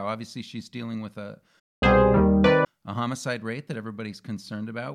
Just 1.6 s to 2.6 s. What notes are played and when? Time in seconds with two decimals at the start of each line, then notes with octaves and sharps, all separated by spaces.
1.82 C2 B2 G3 G#4 C5
2.14 D#2 D#3 G3
2.44 C3 D#3 B4 D5